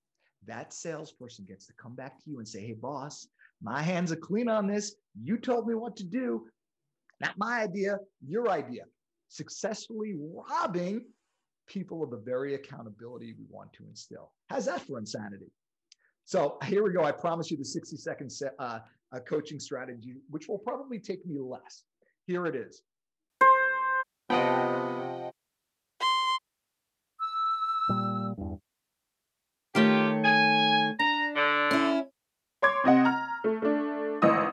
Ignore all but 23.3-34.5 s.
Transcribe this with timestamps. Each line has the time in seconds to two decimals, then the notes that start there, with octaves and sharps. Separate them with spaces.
23.41 C5
24.30 C3 F3 B3 D#5 F#5 G5
26.01 C6
27.19 E6
27.89 A#2 G3
28.38 E2 G2
29.75 D#3 A3 F4 G4 C#5
30.24 G#5
30.99 D4 A#5
31.35 D3
31.71 C#4 E4
32.62 C#5 C6 D6 G#6
32.84 C3 C4 D#5 F#5
33.05 A#5 F6
33.44 A3
33.62 A3 D4
34.22 G#1 D2 E3 D#5 D#6 E6